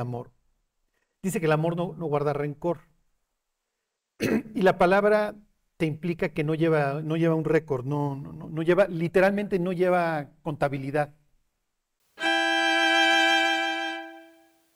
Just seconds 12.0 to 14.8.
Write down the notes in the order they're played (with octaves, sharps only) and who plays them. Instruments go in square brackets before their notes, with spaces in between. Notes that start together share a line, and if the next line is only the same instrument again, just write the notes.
[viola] E4 G5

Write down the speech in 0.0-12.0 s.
amor? Dice que el amor no, no guarda rencor. y la palabra te implica que no lleva, no lleva un récord, no, no, no, lleva, literalmente no lleva contabilidad.